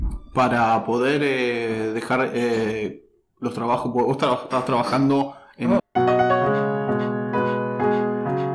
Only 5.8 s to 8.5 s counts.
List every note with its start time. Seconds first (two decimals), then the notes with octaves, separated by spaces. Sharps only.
5.95 B2 F#3 F#5
6.07 D#5
6.19 F#5
6.30 C#5
6.41 C#3 G#3
6.88 B2 G#3
7.33 B2 G#3 B4
7.79 B2 G#3 G#4
8.25 C#3 F#3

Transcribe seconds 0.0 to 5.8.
para poder eh, dejar eh, los trabajos? ¿Vos estabas trabajando en oh.